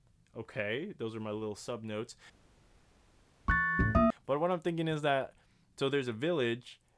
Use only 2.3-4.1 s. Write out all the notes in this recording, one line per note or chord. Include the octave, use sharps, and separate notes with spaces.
E3 C#6 F#6 A6
F#2 A2
A#3 F4 E5 D#6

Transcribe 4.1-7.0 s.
But what I'm thinking is that so there's a village